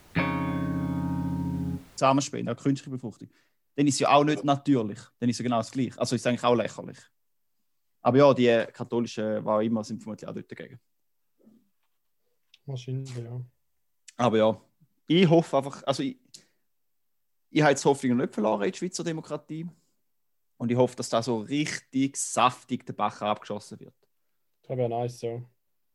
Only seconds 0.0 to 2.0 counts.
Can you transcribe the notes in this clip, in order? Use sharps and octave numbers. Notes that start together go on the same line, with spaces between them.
F2 C#3 D#4 C#5